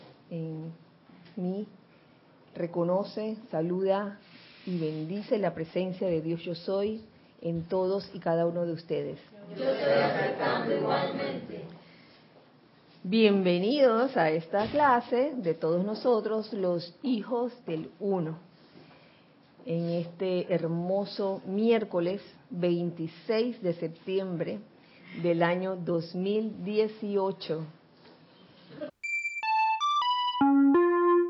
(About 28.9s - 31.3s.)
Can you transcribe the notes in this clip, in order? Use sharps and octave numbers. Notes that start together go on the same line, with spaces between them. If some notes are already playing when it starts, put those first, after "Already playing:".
D7
A5
D6
B5
C#4
F4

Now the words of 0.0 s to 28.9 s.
en mí. Reconoce, saluda y bendice la presencia de Dios yo soy en todos y cada uno de ustedes. Yo estoy aceptando igualmente. Bienvenidos a esta clase de todos nosotros, los hijos del uno, en este hermoso miércoles 26 de septiembre del año 2018.